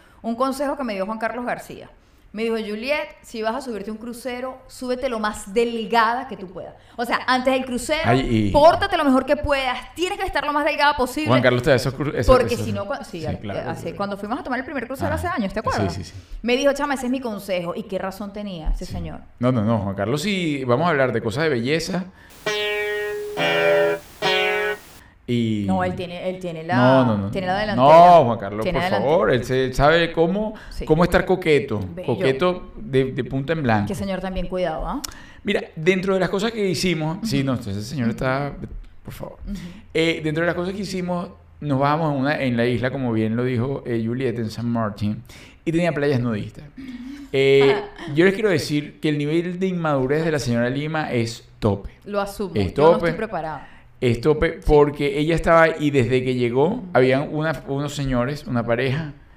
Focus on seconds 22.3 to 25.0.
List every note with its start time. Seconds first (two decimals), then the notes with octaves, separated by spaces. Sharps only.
22.46 G#3
23.37 E2 C#3
24.22 F#3 G#3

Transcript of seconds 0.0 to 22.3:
un consejo que me dio Juan Carlos García. Me dijo, Juliet, si vas a subirte a un crucero, súbete lo más delgada que tú puedas. O sea, antes del crucero, Ay, y- pórtate lo mejor que puedas, tienes que estar lo más delgada posible. Juan Carlos te esos cru- esos- Porque si no, cua- sí, Sí, al- claro, hace- claro. cuando fuimos a tomar el primer crucero Ah, hace años, ¿te sí, acuerdas? sí, sí. Me dijo, chama, ese es mi consejo. ¿Y qué razón tenía ese señor? No, no, no. Juan Carlos, sí, vamos a hablar de cosas de belleza